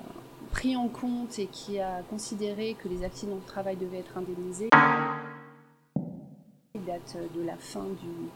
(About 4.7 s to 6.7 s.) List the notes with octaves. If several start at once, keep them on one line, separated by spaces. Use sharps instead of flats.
D3 D#3 A#3 C#4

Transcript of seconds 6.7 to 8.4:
il date de la fin